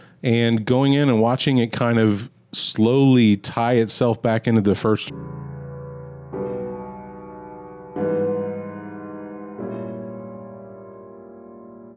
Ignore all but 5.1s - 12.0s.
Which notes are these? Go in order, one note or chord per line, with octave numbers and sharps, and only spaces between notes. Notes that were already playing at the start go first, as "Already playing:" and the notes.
Already playing: E2 C#3 E3 G3
B1 B2 G3 B3 G4
G#2 E3 G3 B3
A#2 G3 C#4 E4